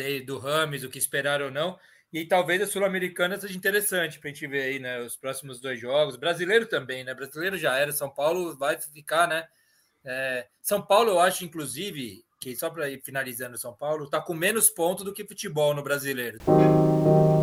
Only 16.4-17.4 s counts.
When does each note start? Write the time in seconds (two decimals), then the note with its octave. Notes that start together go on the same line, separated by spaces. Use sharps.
16.47 D#3 F#3 C4 D#4 G4
17.05 D#3 F#3 C4 D#4 G4